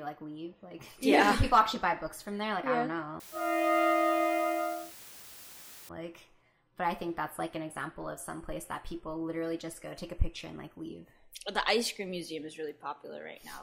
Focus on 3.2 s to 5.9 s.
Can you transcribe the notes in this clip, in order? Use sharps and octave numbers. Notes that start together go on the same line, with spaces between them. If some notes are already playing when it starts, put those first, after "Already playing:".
E4 D#5 F5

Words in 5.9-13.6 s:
Like, but I think that's like an example of some place that people literally just go take a picture and like leave. the ice cream museum is really popular right now.